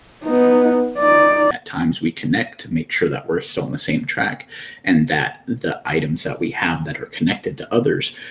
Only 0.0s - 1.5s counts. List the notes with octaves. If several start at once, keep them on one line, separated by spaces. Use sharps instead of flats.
B3 D#4
D#4 D5